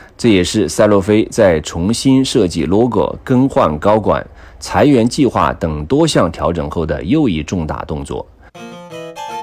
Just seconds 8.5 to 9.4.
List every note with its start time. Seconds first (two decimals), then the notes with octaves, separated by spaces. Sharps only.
8.55 F3 A#3
8.72 F3
8.90 E3 D#5 B5
9.16 C5 D5 G#5 A5
9.28 A#3 F4 A4 A5